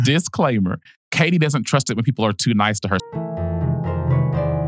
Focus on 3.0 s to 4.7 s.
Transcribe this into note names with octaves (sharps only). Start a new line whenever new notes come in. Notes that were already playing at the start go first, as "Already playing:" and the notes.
Already playing: A#4
E3 A3
F2
C3 D#3 G#3
F2 A#4 C5
C3 D#3 G#3 B4 C#5
E2 C5 D5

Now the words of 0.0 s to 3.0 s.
Disclaimer. Katie doesn't trust it when people are too nice to her.